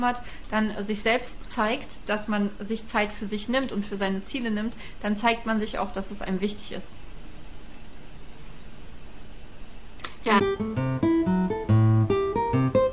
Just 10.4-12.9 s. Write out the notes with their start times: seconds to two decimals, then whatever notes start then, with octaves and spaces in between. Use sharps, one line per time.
10.41 G4
10.60 A3
10.76 C3
11.03 E4
11.26 F#3
11.50 A4
11.69 A2
12.10 G4
12.36 A#4
12.53 C3
12.75 C5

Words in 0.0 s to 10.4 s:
hat, dann sich selbst zeigt, dass man sich Zeit für sich nimmt und für seine Ziele nimmt, dann zeigt man sich auch, dass es einem wichtig ist. Ja,